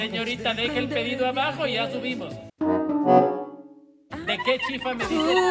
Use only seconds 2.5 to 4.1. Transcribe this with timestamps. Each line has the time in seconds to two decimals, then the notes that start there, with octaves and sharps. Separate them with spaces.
2.61 F#2 D#4
2.89 D4
3.03 C#3 F#3 B3
3.17 C#4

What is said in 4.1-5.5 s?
¿De qué chifa me dice?